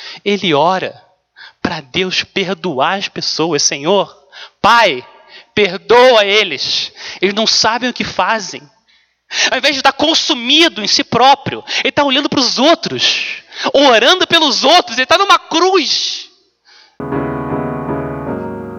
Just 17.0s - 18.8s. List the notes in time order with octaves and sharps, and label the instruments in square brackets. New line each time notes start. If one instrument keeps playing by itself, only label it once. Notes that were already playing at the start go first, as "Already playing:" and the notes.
Already playing: [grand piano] D#2 C#3 G#3 B3 E4
D#2 C#3 G#3 B3 E4
D#2 C#3 G#3 B3 E4
D#2 C#3 G#3 B3 E4
G#2 F#3 A#3 C#4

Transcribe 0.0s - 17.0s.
Ele ora para Deus perdoar as pessoas. Senhor, Pai, perdoa eles. Eles não sabem o que fazem. Ao invés de estar consumido em si próprio, ele está olhando para os outros, orando pelos outros, ele está numa cruz.